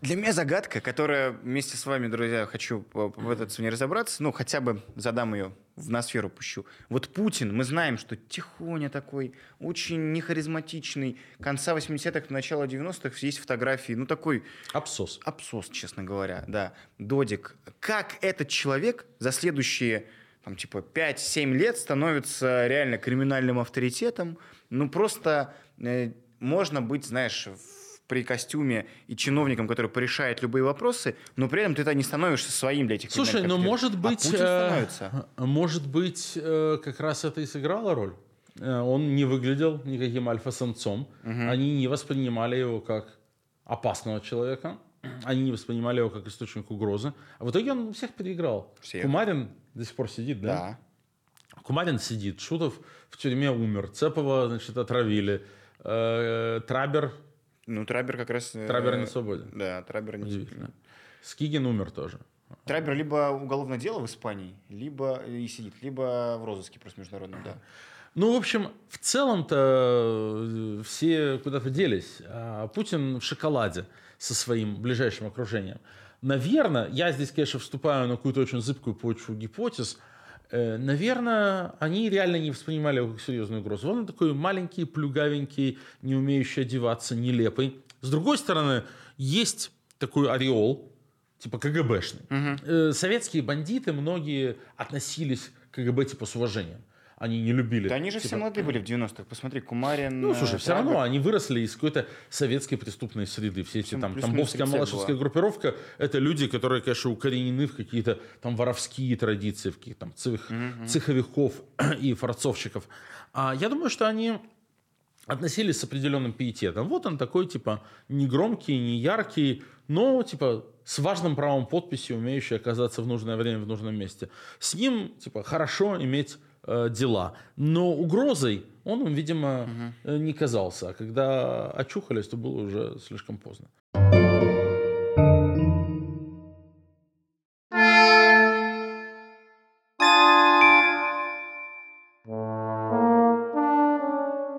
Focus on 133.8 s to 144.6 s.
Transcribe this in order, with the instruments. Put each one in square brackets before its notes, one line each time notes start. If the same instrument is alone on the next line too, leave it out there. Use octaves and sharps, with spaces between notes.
[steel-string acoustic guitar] G2
F4 A4 D5
A#4
[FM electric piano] F2 D3 D#5
E3 D#4
[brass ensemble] A3 A4 [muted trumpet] F4
[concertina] D4 F4 G#5 [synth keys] D#6 A6 D#7
[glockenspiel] D7
[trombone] A2
A#3
D4
C#4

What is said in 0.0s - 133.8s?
Для меня загадка, которая вместе с вами, друзья, хочу по- в этот не разобраться, ну, хотя бы задам ее, в ноосферу пущу. Вот Путин, мы знаем, что тихоня такой, очень нехаризматичный. Конца 80-х, начала 90-х есть фотографии, ну, такой Абсос. абсос, честно говоря, да. Додик. Как этот человек за следующие там, типа, 5-7 лет становится реально криминальным авторитетом? Ну, просто э, можно быть, знаешь, в- при костюме и чиновником, который порешает любые вопросы, но при этом ты не становишься своим для этих Слушай, криминальных ну может быть, А Путин э, становится. может быть, э, как раз это и сыграло роль. Э, Он не выглядел никаким альфа-самцом. Они не воспринимали его как опасного человека. Они не воспринимали его как источник угрозы. А в итоге он всех переиграл. Всех. Кумарин до сих пор сидит, да? Да. Кумарин сидит, Шутов в тюрьме умер, Цепова, значит, отравили. Э, Трабер, Ну, Трабер как раз... э, Трабер на свободе. Да, Трабер не удивительно. Скигин умер тоже. Трабер либо уголовное дело в Испании, либо и сидит, либо в розыске просто международном, да. Ну, в общем, в целом-то э, все куда-то делись. А Путин в шоколаде со своим ближайшим окружением. Наверное, я здесь, конечно, вступаю на какую-то очень зыбкую почву гипотез. Э, Наверное, они реально не воспринимали его как серьезную угрозу. Он такой маленький, плюгавенький, не умеющий одеваться, нелепый. С другой стороны, есть такой ореол, типа КГБшный. Э, Советские бандиты, многие относились к КГБ типа с уважением. Они не любили. Да они же типа, все молодые были в 90-х. Посмотри, Кумарин... Ну, слушай, э, все равно они выросли из какой-то советской преступной среды. Все эти там Тамбовская 30 малышевская было. группировка– это люди, которые, конечно, укоренены в какие-то там воровские традиции, в каких-то там цех- цеховиков и форцовщиков. А я думаю, что они относились с определенным пиететом. Вот он такой, типа, не громкий, не яркий, но, типа, с важным правом подписи, умеющий оказаться в нужное время в нужном месте. С ним, типа, хорошо иметь э, дела. Но угрозой он им, видимо, угу. не казался. А когда очухались, то было уже слишком поздно.